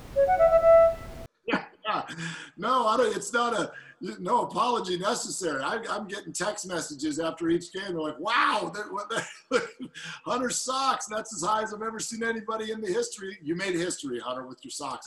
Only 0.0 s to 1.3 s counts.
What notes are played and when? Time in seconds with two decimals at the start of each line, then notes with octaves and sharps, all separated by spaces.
0.16 C#5
0.27 F#5
0.39 E5
0.50 E5
0.61 E5